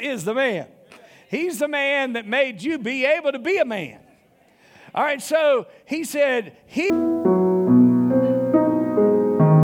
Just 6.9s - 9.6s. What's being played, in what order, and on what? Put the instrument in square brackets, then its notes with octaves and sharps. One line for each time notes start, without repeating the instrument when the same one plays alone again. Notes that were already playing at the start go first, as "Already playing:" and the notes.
Already playing: [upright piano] B3 E4
F#3
B2
C4
D#4
G#3
D#3